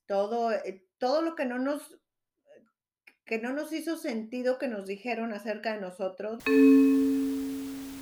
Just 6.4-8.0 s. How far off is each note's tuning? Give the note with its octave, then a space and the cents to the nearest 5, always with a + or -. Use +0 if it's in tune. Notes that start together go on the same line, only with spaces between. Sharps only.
C#4 -35 A4 +0